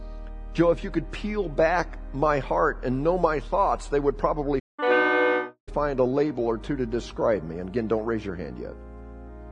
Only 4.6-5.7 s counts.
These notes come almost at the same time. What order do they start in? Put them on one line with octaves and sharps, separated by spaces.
D4 B3 B2 D#4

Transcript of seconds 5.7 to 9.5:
find a label or two to describe me. And again, don't raise your hand yet.